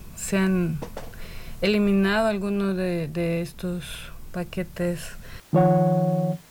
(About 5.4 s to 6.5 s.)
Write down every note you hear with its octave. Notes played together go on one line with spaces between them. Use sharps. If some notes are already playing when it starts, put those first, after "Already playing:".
D#3 F3 C#5 F#5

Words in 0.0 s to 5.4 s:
se han eliminado algunos de, de estos paquetes